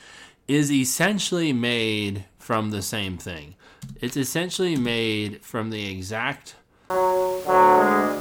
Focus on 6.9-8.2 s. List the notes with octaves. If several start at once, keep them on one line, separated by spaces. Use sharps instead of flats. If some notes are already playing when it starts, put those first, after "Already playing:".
Already playing: F#3
D2 D3 F#3
G#3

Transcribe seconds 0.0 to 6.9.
is essentially made from the same thing. It's essentially made from the exact